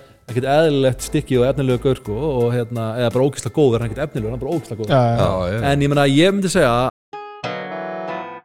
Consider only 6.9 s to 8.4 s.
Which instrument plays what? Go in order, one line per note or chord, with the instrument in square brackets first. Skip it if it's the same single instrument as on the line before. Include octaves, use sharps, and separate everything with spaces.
[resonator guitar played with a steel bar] G#4
[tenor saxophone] B2 [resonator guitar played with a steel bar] D3 A#3 [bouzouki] F#3
[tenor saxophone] E3
[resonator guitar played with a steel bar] A2 F3 B3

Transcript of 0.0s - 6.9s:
ekkert eðlilegt stykki og efnilegu gaur sko, og hérna, eða bara ógislega góður, hann er ekkert efnilegur, hann er bara ógislega góður. Já, já, Já, en ég meina, ég myndi segja